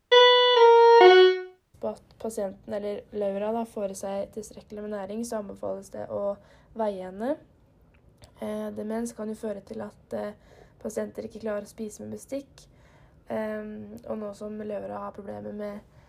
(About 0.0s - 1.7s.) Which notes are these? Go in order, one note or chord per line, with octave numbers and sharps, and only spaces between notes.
B4
A#4
F#4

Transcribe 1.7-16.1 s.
på at pasienten eller Laura da, får i seg tilstrekkelig med næring, så anbefales det å veie henne. Eh, demens kan jo føre til at pasienter ikke klarer å spise med bestikk. og nå som Laura har problemer med